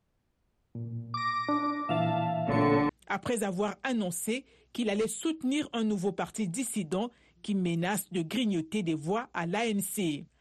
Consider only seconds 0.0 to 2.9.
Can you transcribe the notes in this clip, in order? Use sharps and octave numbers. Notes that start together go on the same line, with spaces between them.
A#2
D6 A#6
D4
A#2 E3 E5 F5 A5
A1 A#2 D3 C#5 A5 C#7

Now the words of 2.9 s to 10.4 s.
après avoir annoncé qu'il allait soutenir un nouveau parti dissident qui menace de grignoter des voix à l'ANC.